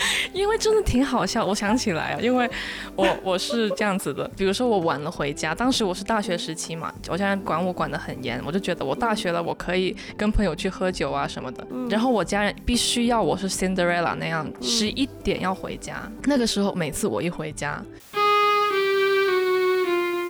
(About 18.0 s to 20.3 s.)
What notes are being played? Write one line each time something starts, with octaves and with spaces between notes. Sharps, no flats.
G#4
G4
F#4
F4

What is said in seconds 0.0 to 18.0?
因为真的挺好笑，我想起来啊，因为 我我是这样子的，比如说我晚了回家，当时我是大学时期嘛，我家人管我管得很严，我就觉得我大学了，我可以跟朋友去喝酒啊什么的，然后我家人必须要我是 Cinderella 那样十一点要回家，那个时候每次我一回家，